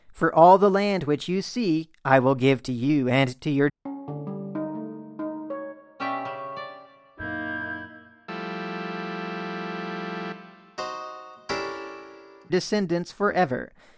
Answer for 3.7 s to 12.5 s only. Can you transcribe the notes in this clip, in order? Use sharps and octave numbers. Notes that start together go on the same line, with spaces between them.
C#4
D3
G3
D#4
A3
D#4
C#5
B2 C#4 G4 D5 E5 G5
C#3
D5
F#2 A#2 A#3 D#4 E4 G6
F3 G3 A3 E4
D#4 F#4 C5
C#4 D4 E4 G4 A4 A#4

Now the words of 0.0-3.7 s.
For all the land which you see I will give to you and to your